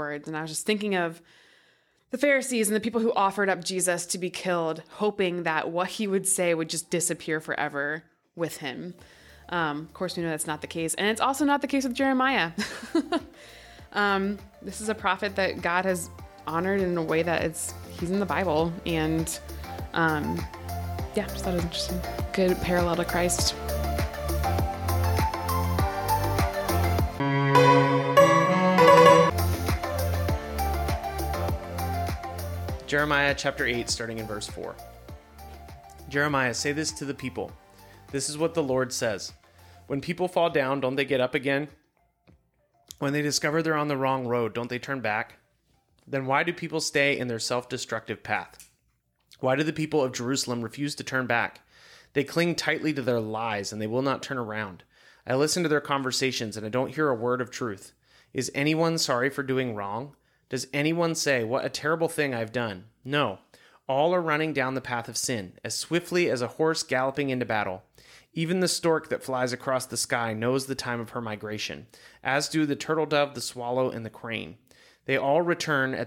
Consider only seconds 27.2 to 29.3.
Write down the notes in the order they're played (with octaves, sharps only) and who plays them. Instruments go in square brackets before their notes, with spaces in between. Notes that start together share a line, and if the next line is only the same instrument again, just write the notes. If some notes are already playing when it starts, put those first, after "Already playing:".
Already playing: [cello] C#3
[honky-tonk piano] B4
[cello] E3 [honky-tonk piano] C#5
[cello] F#3
[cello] E3 [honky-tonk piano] B4
[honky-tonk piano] C#5
B4
C#5